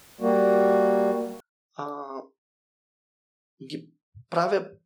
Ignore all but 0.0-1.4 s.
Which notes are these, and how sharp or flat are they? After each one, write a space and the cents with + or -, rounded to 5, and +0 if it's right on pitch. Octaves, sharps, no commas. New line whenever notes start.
G3 +0 A#3 +0 F#4 +0